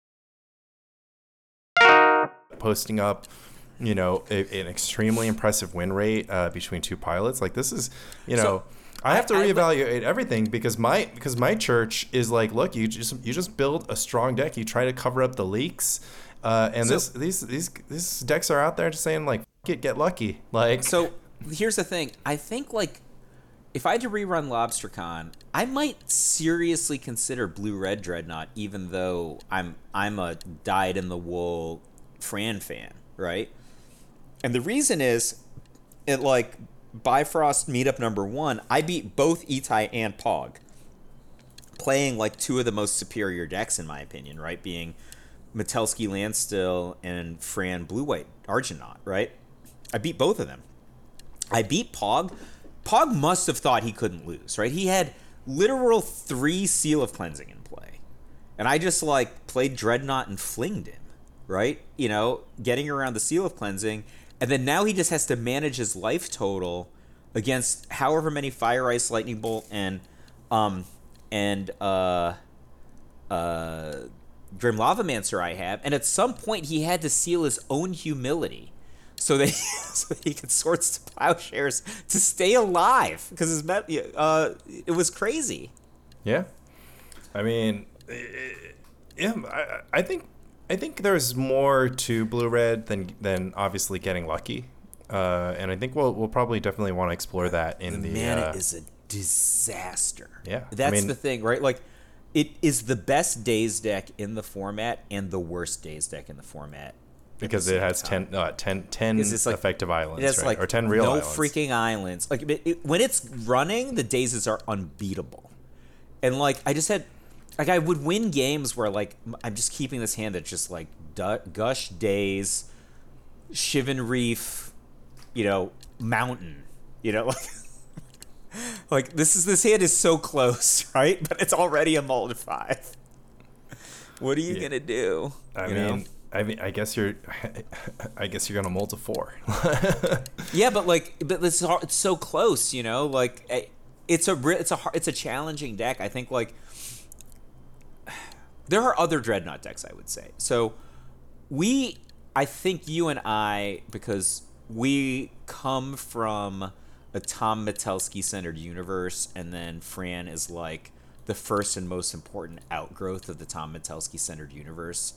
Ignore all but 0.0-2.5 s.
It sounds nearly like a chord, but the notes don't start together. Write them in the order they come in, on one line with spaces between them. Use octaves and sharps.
F5 A#4 F#4 D#4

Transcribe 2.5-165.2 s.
posting up you know, a, an extremely impressive win rate uh, between two pilots. Like this is, you know, so, I have to reevaluate everything because my because my church is like, look, you just you just build a strong deck. You try to cover up the leaks, uh, and so, this these these these decks are out there just saying like, get get lucky. Like so. Here's the thing. I think like if I had to rerun LobsterCon, I might seriously consider Blue Red Dreadnought, even though I'm I'm a dyed in the wool Fran fan, right? And the reason is, it like Bifrost meetup number one, I beat both Itai and Pog, playing like two of the most superior decks in my opinion, right? Being Metelsky Landstill and Fran Blue White Argonaut, right? I beat both of them. I beat Pog. Pog must have thought he couldn't lose, right? He had literal three Seal of Cleansing in play. And I just like played Dreadnought and flinged him, right? You know, getting around the Seal of Cleansing and then now he just has to manage his life total against however many fire ice lightning bolt and um and uh uh Grim Lavamancer I have, and at some point he had to seal his own humility so that so that he could swords to plowshares to stay alive because uh, it was crazy. Yeah, I mean, yeah, I, I think I think there's more to blue red than than obviously getting lucky, uh, and I think we'll we'll probably definitely want to explore that in the, the mana uh, is a disaster. Yeah, that's I mean, the thing, right? Like, it is the best Daze deck in the format and the worst Daze deck in the format because it has 10, uh, 10, 10 like, effective islands, right? like or ten real no islands. freaking islands. Like it, it, when it's running, the dazes are unbeatable, and like I just had like I would win games where like I'm just keeping this hand that's just like gush Daze, Shivan Reef, you know, mountain, you know, like like this is this hand is so close, right? But it's already a mold five. What are you yeah. gonna do? I you mean. Know? I mean, I guess you're, I guess you're gonna mold to four. yeah, but like, but it's it's so close, you know. Like, eh, it's a it's a it's a challenging deck. I think like there are other dreadnought decks, I would say. So we, I think you and I, because we come from a Tom Metelsky centered universe, and then Fran is like the first and most important outgrowth of the Tom Metelsky centered universe.